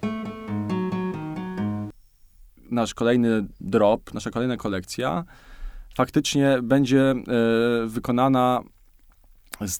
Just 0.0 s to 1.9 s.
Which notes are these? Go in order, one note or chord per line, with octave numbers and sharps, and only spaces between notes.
A3
A3
G#2
F#3
F#3
D#3
F#3
G#2